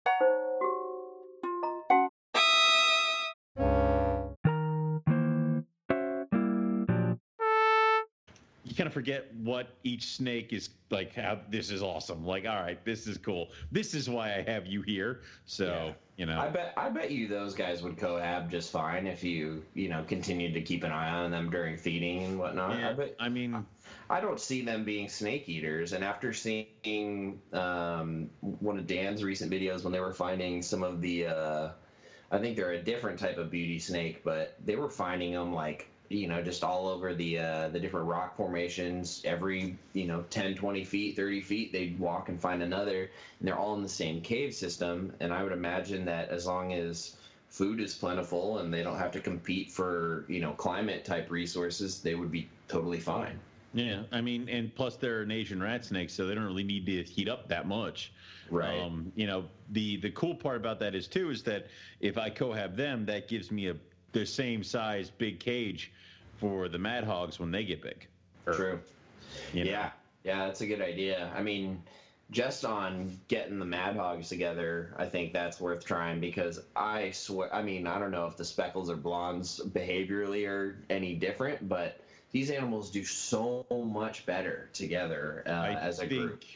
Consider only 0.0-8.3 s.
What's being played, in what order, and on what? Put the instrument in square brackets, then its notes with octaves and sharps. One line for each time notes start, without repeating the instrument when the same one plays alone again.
[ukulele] C#5 F#5 A#5
[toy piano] D#4 C5
F#4 G4
[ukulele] F4
[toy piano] D#5 A#5
[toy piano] C#4 F#4 A5 [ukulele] F#5
[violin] E5 D#6
[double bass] C#2 C#4 [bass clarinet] G2
[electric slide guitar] D#3 A#4 A#5
D#3 E3 A#3 C5
C#4 F#4 C5 E5
G3 A#3 E4
A#2 F3 F#3 D4 G4
[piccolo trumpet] A4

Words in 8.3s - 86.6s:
you kind of forget what each snake is like how this is awesome like all right this is cool this is why i have you here so Yeah. you know I bet I bet you those guys would cohab just fine if you you know continued to keep an eye on them during feeding and whatnot. I Yeah, bet i mean I don't see them being snake eaters. And after seeing um, one of Dan's recent videos when they were finding some of the, uh, I think they're a different type of beauty snake, but they were finding them like you know just all over the uh, the different rock formations. Every you know 10, 20 feet, thirty feet, they'd walk and find another, and they're all in the same cave system. And I would imagine that as long as food is plentiful and they don't have to compete for you know climate type resources, they would be totally fine. yeah i mean and plus they're an asian rat snake so they don't really need to heat up that much Right. um, you know the the cool part about that is too is that if i cohab them that gives me a the same size big cage for the mad hogs when they get big Or, True. you know. Yeah, yeah, that's a good idea. I mean, just on getting the Mad Hogs together, I think that's worth trying because I swear, I mean, I don't know if the speckles or blondes behaviorally are any different, but these animals do so much better together uh, I as a think, group.